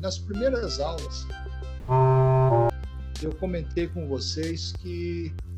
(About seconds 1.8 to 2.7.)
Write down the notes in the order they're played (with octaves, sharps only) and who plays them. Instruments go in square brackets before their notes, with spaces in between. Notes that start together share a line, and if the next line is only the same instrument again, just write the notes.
[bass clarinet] C3
A#2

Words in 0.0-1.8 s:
Nas primeiras aulas,